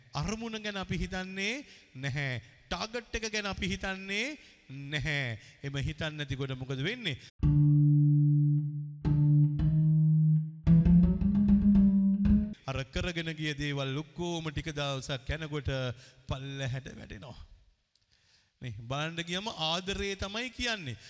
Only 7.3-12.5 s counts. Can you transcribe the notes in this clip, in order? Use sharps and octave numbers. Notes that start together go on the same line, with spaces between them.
D3
D3
D#3
E3
F3
F#3
G3
G#3
G3
G#3
G3
G3
G#3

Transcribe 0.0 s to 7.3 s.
අරමුණ ගැන අපි හිතන්නේ නැහැ. ටාගට් එක ගැන අපි හිතන්නේ නැහැ. එම හිතන්නේ නැතිකොට මොකද වෙන්නේ?